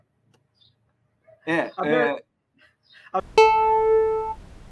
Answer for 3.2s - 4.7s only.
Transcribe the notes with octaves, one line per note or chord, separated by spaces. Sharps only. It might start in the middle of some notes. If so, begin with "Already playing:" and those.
A4